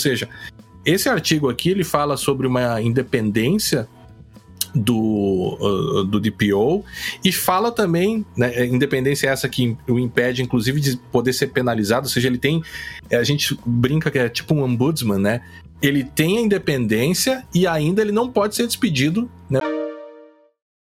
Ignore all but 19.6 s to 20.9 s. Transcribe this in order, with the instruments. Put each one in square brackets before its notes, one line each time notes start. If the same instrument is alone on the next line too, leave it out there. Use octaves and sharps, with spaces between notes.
[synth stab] D#4 A#4 D5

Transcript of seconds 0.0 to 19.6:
seja, esse artigo aqui ele fala sobre uma independência do, uh, do DPO e fala também, né, independência essa que o impede, inclusive, de poder ser penalizado, ou seja, ele tem, é, a gente brinca que é tipo um ombudsman, né? Ele tem a independência e ainda ele não pode ser despedido, né,